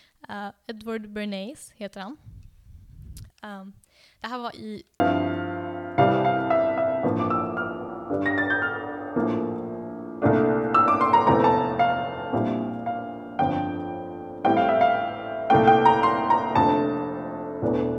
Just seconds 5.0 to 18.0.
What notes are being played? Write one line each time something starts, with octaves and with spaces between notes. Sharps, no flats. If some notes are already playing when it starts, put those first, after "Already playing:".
Already playing: G2 F3 C4 E4 F5
C2 C3 E3 G3 C4 F5
F5
E5
E5
A1 G2 F3 A#3
D6
E6
F6
G2 D3 G3 D4
A#6
A6
G6
F6
A#1 A2 F3 A#3
C2 A#2 A3 D4
E6
D6
C6
A#5
F1 E2 E3 A3 C4 A#5
A5
F5
A#1 A#2 G3 C4 E4
F5
G1 F2 D3 F3 C4 G5
A1 A2 G3 C4 G5
F5
E5
F5
C2 A#2 A3 G5
G5
A#5
C6
A#5
F1 F2 D3 A3 A5
E1 E2 E3 A3 D4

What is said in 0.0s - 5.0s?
uh, Edward Bernays heter han. Um, det här var i